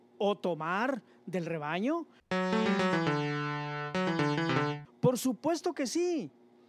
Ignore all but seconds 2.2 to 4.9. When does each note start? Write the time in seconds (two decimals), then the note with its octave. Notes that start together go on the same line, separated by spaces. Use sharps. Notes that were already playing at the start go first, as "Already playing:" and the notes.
2.31 F#3
2.52 A3
2.66 G3
2.79 F#3
2.93 E3
3.07 D3
3.94 F#3
4.07 E3
4.19 D3
4.37 E3
4.49 C3
4.56 D3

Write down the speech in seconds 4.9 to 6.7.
Por supuesto que sí,